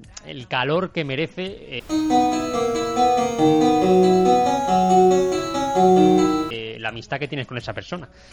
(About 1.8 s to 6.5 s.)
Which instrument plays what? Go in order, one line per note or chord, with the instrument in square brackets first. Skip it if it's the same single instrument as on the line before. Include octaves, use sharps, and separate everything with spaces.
[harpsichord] D#4
B3
E4
A#3
E4
B3
A#3
D#3
B3
F#3
E4
B3
C#4
F#3
F#4
C#4
E4
C#4
F#3
D#3
E4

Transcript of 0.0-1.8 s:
el calor que merece